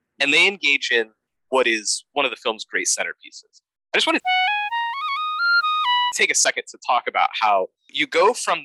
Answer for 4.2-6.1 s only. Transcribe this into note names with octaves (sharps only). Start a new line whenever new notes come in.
F#5
G#5
A#5
C#6
D#6
C#6
D#6
F6
D#6
B5